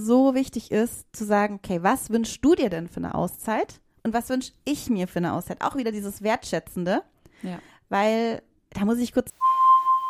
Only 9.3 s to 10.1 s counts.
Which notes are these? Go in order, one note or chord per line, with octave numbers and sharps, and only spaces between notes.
C6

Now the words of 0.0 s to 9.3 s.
so wichtig ist, zu sagen, okay, was wünschst du dir denn für eine Auszeit? Und was wünsche ich mir für eine Auszeit? Auch wieder dieses Wertschätzende. Ja. Weil, da muss ich kurz